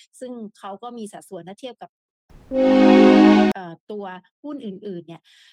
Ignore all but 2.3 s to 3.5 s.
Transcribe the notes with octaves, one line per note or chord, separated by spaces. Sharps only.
G#3 C4 D#4 F#4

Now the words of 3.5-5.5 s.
ตัวหุ้นอื่นๆเนี่ย